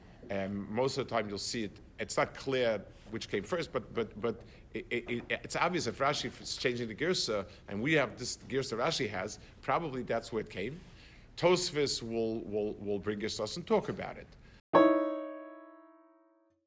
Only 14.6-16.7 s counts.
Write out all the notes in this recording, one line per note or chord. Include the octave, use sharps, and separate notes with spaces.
D#4 E4 C#5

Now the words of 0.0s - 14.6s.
Um, most of the time you'll see it. It's not clear which came first, but but but it, it, it's obvious if Rashi is changing the Gersa and we have this Gersa Rashi has, probably that's where it came. Tosfos will, will, will bring us and talk about it.